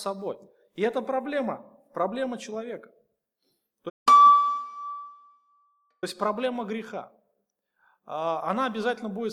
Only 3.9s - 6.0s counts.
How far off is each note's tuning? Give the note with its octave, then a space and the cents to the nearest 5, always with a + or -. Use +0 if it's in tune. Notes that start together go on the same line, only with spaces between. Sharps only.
D6 -25